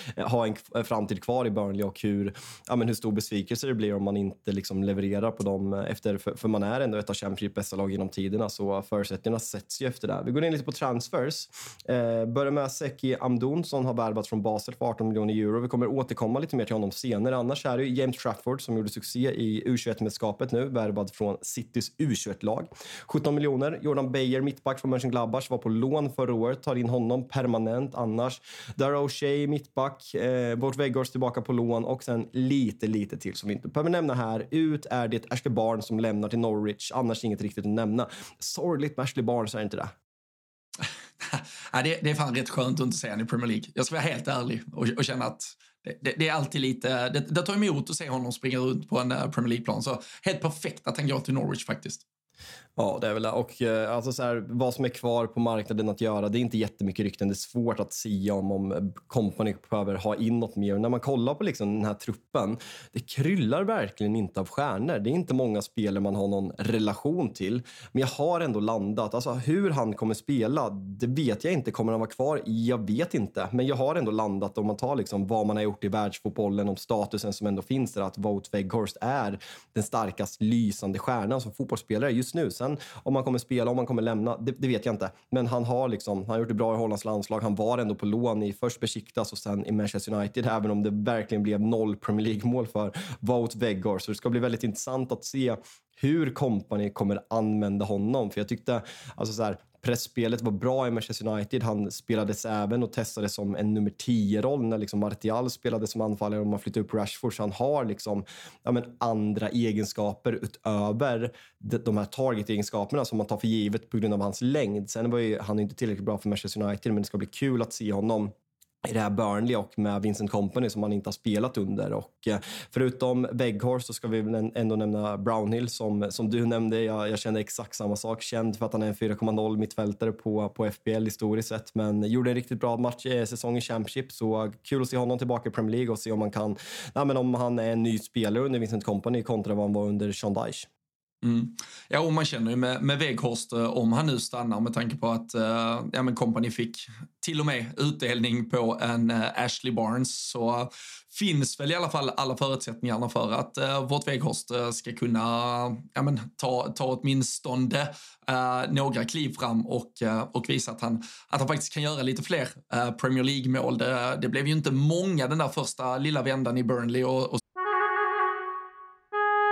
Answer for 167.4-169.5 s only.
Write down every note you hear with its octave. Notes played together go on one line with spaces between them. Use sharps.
F#4
G#4
F#4
G#4
F#4
G#4
F#4
G#4
F#4
G#4